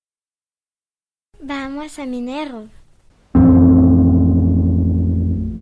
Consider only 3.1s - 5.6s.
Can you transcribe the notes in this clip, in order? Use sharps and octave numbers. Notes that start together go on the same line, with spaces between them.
A1 F2 C4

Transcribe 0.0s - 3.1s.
Bah, moi, ça m'énerve.